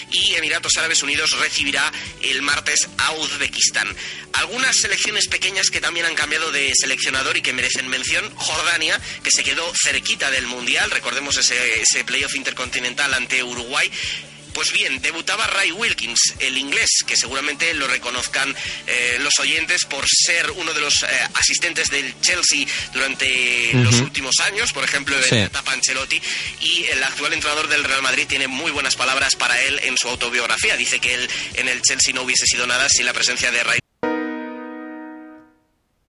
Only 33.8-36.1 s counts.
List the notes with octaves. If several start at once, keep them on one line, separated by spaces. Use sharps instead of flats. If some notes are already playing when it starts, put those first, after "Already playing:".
B3 D#4 A#4 B4